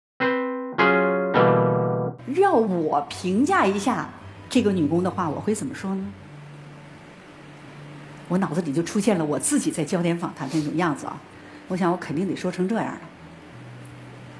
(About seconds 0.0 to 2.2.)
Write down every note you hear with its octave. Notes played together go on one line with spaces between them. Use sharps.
C4 B4 C5
F#3 C#4 F4 G#4 C5
B2 D3 E3 G3 A#3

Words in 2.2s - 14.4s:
要我评价一下这个女工的话，我会怎么说呢？我脑子里就出现了我自己在焦点访谈那种样子啊！我想我肯定得说成这样了：